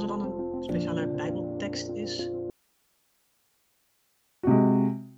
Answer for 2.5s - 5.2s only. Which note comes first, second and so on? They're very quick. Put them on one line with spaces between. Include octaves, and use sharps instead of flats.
F#4 C3 G#3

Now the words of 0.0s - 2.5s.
er dan een speciale Bijbeltekst is